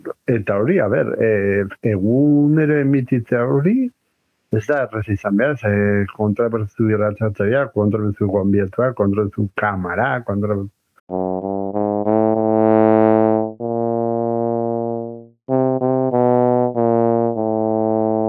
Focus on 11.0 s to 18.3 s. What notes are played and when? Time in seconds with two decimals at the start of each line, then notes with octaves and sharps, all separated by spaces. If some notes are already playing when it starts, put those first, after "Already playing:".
11.10 F#2
11.42 G2
11.74 G#2
12.05 A2
12.36 A2
13.61 A#2
15.49 C3
15.81 C3
16.12 B2
16.76 A#2
17.37 A2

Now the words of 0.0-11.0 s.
eta hori, a ber, e, egunero emititzea hori, ez da errez izan behar, ze kontrabertzu irratzatzea, kontrabertzu gonbietua, kontrabertzu kamara, kontrabertzu